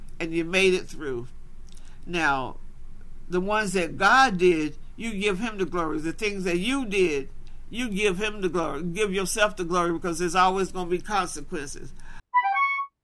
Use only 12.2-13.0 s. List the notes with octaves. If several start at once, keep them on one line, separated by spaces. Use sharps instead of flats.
B5
G5
C#6